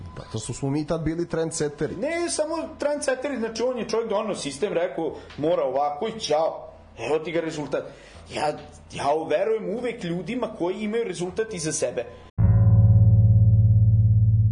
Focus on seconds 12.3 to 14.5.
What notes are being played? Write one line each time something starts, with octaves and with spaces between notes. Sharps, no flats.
A1 F#2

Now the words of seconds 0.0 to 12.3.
zato što smo mi tad bili trendsetteri. Ne samo trendsetteri, znači on je čovjek donao sistem, rekao mora ovako i ćao. Evo ti ga rezultat. Ja, ja verujem uvek ljudima koji imaju rezultat iza sebe.